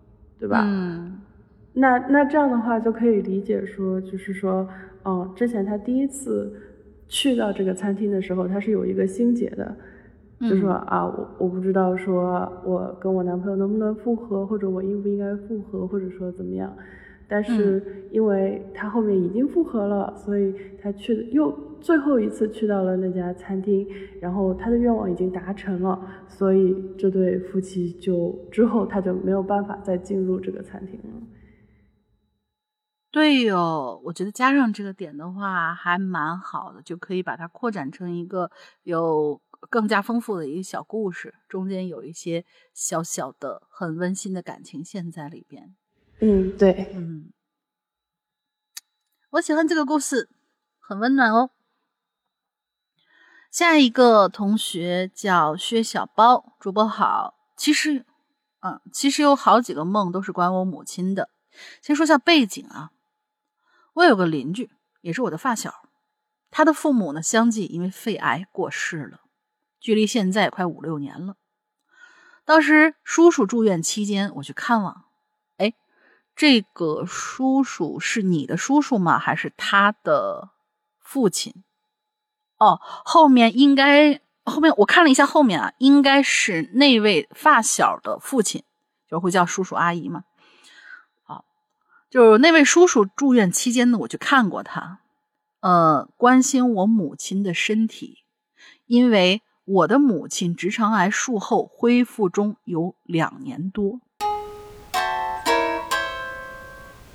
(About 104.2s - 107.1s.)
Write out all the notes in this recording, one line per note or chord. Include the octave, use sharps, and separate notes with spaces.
G#4
F#4 C5 E5 A5
D#4 E4 A#4 C#5
C5 C#5 E5